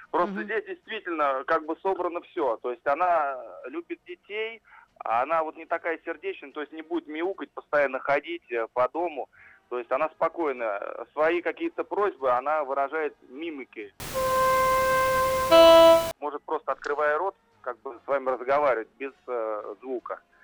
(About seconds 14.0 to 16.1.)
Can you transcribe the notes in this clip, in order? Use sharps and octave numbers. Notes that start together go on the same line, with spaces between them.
C5
E4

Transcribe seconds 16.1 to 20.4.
Может просто открывая рот, как бы с вами разговаривать без э, звука.